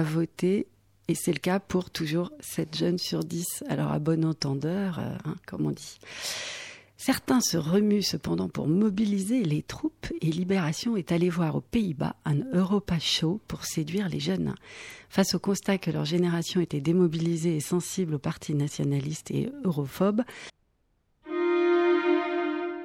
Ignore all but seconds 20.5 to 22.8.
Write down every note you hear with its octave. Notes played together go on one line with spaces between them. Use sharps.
D#4 F4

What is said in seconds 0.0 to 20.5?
voter et c'est le cas pour toujours 7 jeunes sur 10. Alors à bon entendeur, euh, hein, comme on dit. Certains se remuent cependant pour mobiliser les troupes et Libération est allé voir aux Pays-Bas un Europa Show pour séduire les jeunes. Face au constat que leur génération était démobilisée et sensible aux partis nationalistes et europhobes,